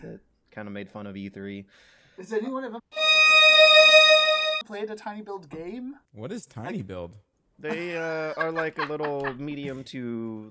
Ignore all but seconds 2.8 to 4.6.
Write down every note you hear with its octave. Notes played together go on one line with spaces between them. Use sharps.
D#5 D#6